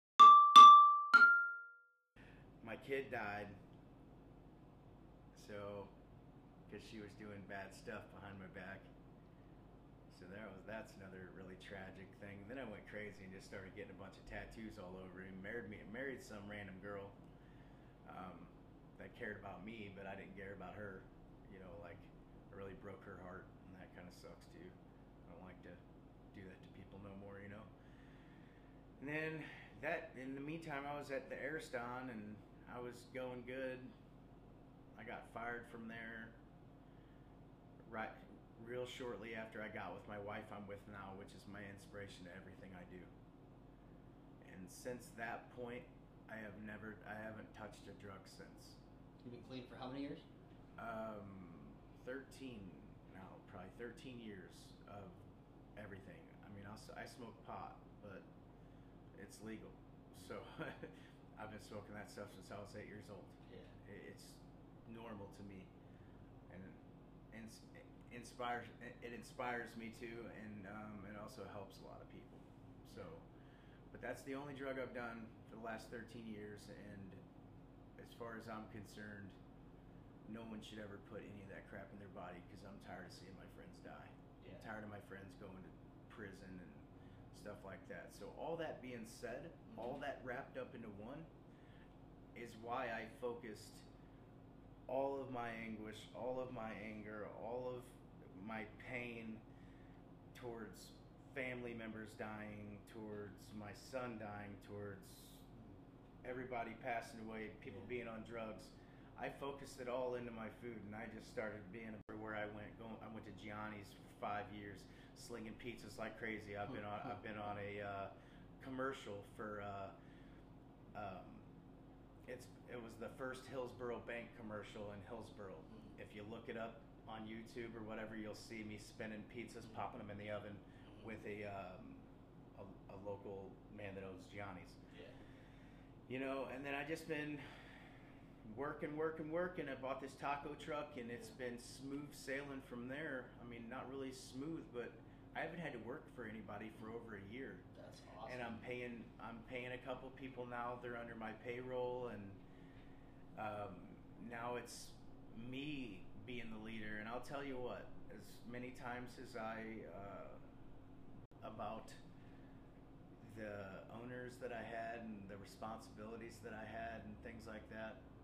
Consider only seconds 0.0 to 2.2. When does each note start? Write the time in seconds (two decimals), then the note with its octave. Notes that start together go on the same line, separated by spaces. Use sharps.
0.20 D6
0.56 D6
1.14 F6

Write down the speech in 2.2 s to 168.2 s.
my kid died. So, because she was doing bad stuff behind my back. So that was that's another really tragic thing. Then I went crazy and just started getting a bunch of tattoos all over. And married me, married some random girl um, that cared about me, but I didn't care about her. You know, like I really broke her heart, and that kind of sucks too. I don't like to do that to people no more. You know. And then that in the meantime, I was at the Ariston and I was going good. I got fired from there right real shortly after I got with my wife I'm with now, which is my inspiration to everything I do. And since that point, I have never I haven't touched a drug since. You've been clean for how many years? Um 13 now, probably 13 years of everything. I mean, I'll, I smoke pot, but it's legal. So I've been smoking that stuff since I was 8 years old. Yeah. It's normal to me and ins- inspires it inspires me too and um, it also helps a lot of people so but that's the only drug i've done for the last 13 years and as far as i'm concerned no one should ever put any of that crap in their body because i'm tired of seeing my friends die Yeah. i'm tired of my friends going to prison and stuff like that so all that being said all Mhm. that wrapped up into one is why i focused all of my anguish, all of my anger, all of my pain towards family members dying, towards my son dying, towards everybody passing away, people Yeah. being on drugs. I focused it all into my food, and I just started being everywhere I went. Going, I went to Gianni's for five years, slinging pizzas like crazy. I've been on, I've been on a uh, commercial for. Uh, um, it's it was the first Hillsboro Bank commercial in Hillsboro. Mhm. If you look it up on YouTube or whatever, you'll see me spinning pizzas, popping them in the oven with a um, a, a local man that owns Gianni's. Yeah. You know, and then I just been working, working, working. I bought this taco truck, and it's been smooth sailing from there. I mean, not really smooth, but I haven't had to work for anybody for over a year That's awesome. and I'm paying I'm paying a couple people now. They're under my payroll, and um, now it's me being the leader. And I'll tell you what, as many times as I uh, about the owners that I had and the responsibilities that I had and things like that,